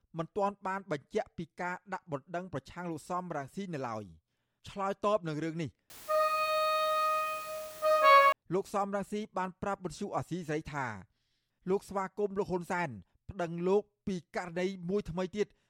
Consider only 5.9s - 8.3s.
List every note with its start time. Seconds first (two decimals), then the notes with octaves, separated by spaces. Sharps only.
6.10 D#5
7.83 D#5
8.03 C#5